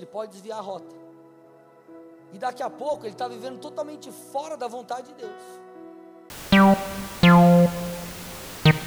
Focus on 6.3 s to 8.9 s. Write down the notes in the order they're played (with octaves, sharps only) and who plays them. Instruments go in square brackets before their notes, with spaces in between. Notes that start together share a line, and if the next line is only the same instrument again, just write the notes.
[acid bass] G3
F3
D#3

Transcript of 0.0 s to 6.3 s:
Ele pode desviar a rota. E daqui a pouco ele está vivendo totalmente fora da vontade de Deus.